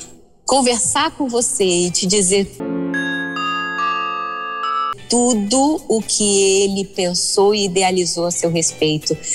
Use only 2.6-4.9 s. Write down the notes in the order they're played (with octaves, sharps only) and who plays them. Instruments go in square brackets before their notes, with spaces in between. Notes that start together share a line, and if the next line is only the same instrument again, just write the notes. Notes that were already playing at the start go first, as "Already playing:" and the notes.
Already playing: [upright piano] F3 A3 C#4
[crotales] G#6
D#6
D6
E6